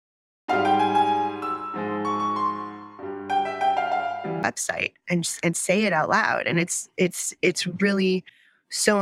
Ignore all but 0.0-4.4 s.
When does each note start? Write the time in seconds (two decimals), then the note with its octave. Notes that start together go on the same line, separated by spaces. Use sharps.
0.48 G#2 F5
0.53 G3
0.65 G5
0.79 G#5
0.95 G#5
1.42 E6
1.74 G#2 F3 G#3
2.05 C#6
2.20 C#6
2.36 C6
2.99 G2 G3
3.30 G5
3.45 E5
3.61 G5
3.77 F5
3.92 F5
4.24 E3 G3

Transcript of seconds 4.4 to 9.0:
website and and say it out loud. And it's it's it's really so